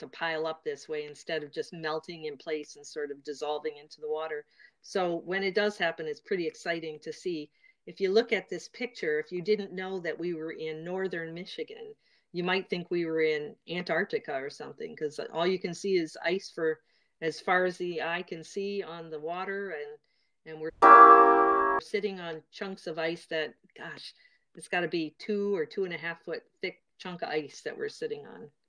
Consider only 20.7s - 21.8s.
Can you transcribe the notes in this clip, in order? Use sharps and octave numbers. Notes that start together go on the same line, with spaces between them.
A#3 C#4 E4 G4